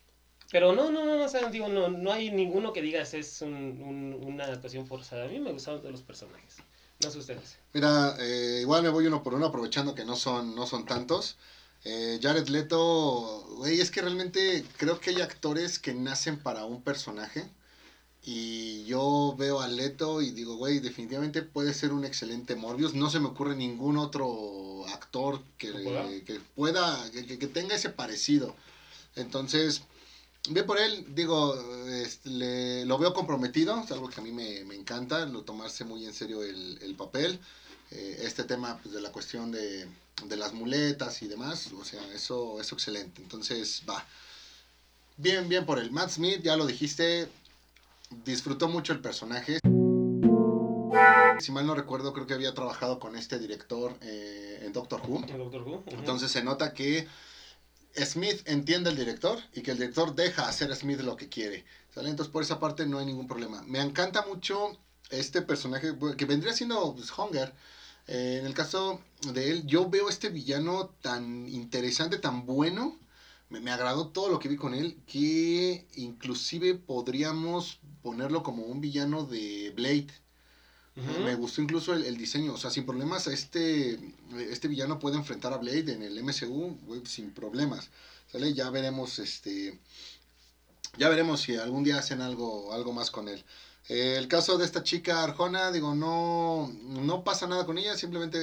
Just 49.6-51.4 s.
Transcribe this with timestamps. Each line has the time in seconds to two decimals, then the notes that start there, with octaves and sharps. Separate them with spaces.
49.64 B2 F#3
50.23 A3 A#3 F4
50.91 A4 B4 G5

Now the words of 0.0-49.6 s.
pero no, no, no, no, o sea, digo, no, no hay ninguno que digas es un, un- una actuación forzada. A mí me gustaron todos los personajes. No sé ustedes. Mira, eh, igual me voy uno por uno aprovechando que no son, no son tantos. Eh, Jared Leto, güey, es que realmente creo que hay actores que nacen para un personaje. Y yo veo a Leto y digo, güey, definitivamente puede ser un excelente Morbius. No se me ocurre ningún otro actor que, ¿Que pueda? que pueda, que- que tenga ese parecido. Entonces, ve por él, digo, este, le- lo veo comprometido, es algo que a mí me, me encanta, lo tomarse muy en serio el, el papel. Eh, este tema pues, de la cuestión de, de las muletas y demás, o sea, eso es excelente. Entonces, va. Bien, bien por él. Matt Smith, ya lo dijiste, disfrutó mucho el personaje.